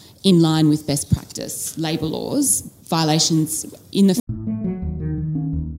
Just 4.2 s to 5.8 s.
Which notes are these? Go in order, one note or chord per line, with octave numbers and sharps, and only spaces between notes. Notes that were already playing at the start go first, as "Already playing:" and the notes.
A2
A3
F#3
D#2
D#3
D#3
C#4
D#2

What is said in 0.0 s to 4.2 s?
in line with best practice labour laws, violations in the mm.